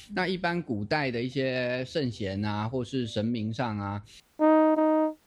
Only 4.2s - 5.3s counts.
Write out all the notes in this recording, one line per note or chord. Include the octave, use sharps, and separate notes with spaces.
D#4
D#4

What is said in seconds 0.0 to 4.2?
那一般古代的一些圣贤啊，或是神明上啊，